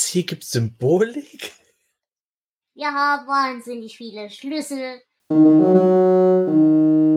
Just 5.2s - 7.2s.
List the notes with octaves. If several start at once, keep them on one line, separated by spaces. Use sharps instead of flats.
D#3
D#3
F#3
F#3
D#3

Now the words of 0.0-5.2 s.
Hier gibt's Symbolik? Wir haben wahnsinnig viele Schlüssel.